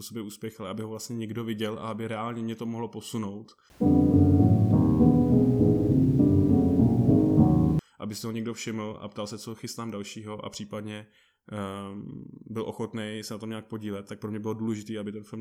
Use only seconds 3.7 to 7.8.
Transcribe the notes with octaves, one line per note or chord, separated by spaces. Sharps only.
F2 D3 G3 B3 D4
F#1 F#2 D3
A1 A2 F#3
D#2 D#3 G3 C4
E2 B2 G#3 B3 D4
B1 B2 G#3 C4
A#1 G#2 E3 G#3 B3
D2 C3 F3
G1 F#2 D3 G3
F2 C#3 F#3 A3 C4
B1 A#2 F#3
G#1 G#2 D#3 G#3
D#2 C#3 F#3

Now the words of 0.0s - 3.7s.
u sobě úspěch, ale aby ho vlastně někdo viděl a aby reálně mě to mohlo posunout,